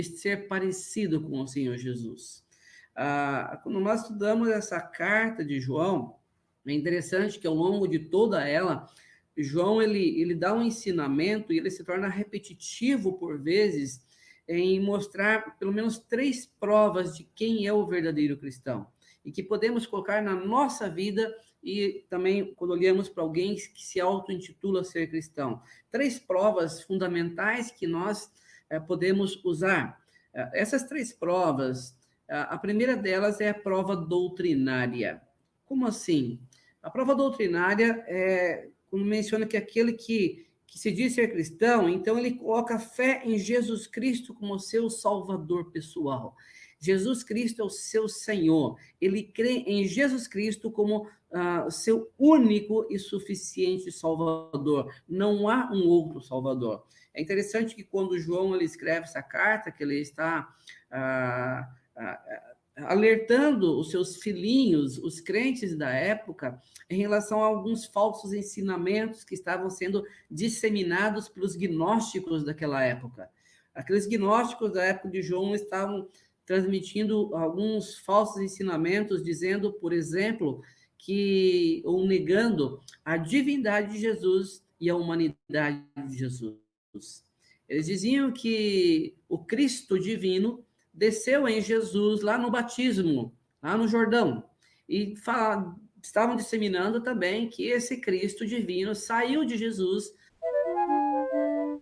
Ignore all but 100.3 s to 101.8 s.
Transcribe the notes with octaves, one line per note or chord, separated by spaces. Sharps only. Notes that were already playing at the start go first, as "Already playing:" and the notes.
B4 E5
D5
F4 E5
G#5
D4 G#5
C5
D4 E5
B4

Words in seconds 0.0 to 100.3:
ser parecido com o Senhor Jesus. Ah, quando nós estudamos essa carta de João, é interessante que ao longo de toda ela, João ele, ele dá um ensinamento e ele se torna repetitivo por vezes em mostrar pelo menos três provas de quem é o verdadeiro cristão e que podemos colocar na nossa vida e também quando olhamos para alguém que se auto-intitula ser cristão. Três provas fundamentais que nós é, podemos usar. Eh, essas três provas, a primeira delas é a prova doutrinária. Como assim? A prova doutrinária é quando menciona que aquele que, que se diz ser cristão, então ele coloca fé em Jesus Cristo como seu salvador pessoal. Jesus Cristo é o seu Senhor. Ele crê em Jesus Cristo como uh, seu único e suficiente Salvador. Não há um outro Salvador. É interessante que quando João ele escreve essa carta, que ele está uh, uh, alertando os seus filhinhos, os crentes da época, em relação a alguns falsos ensinamentos que estavam sendo disseminados pelos gnósticos daquela época. Aqueles gnósticos da época de João estavam transmitindo alguns falsos ensinamentos, dizendo, por exemplo, que ou negando a divindade de Jesus e a humanidade de Jesus. Eles diziam que o Cristo divino desceu em Jesus lá no batismo, lá no Jordão, e estavam disseminando também que esse Cristo divino saiu de Jesus